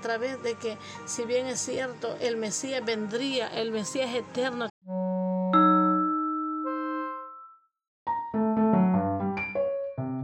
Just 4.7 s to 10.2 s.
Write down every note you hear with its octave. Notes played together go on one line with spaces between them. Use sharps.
F#3
D#4 E6
C5
A#5
A3
A3
F#3
G2
G3
D7
C#5
C3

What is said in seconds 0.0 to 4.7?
través de que, si bien es cierto, el Mesías vendría, el Mesías eterno